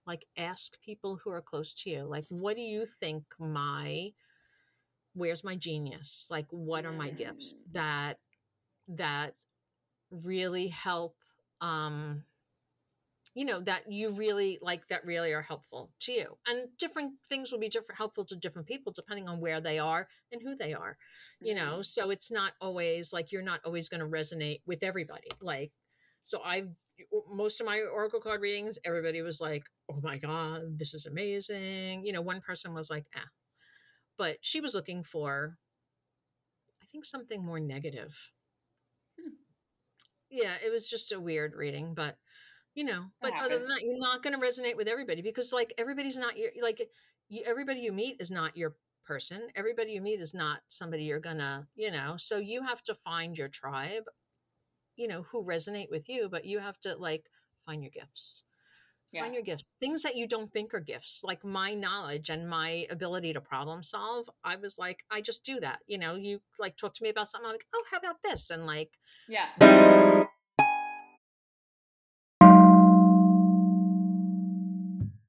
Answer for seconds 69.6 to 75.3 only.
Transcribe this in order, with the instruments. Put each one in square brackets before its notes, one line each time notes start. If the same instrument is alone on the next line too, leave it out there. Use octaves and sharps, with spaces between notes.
[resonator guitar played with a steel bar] F3 G3 G#3 C4 D#4 E4
G#5
[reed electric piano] F#3 G#3 D#4 F5 C6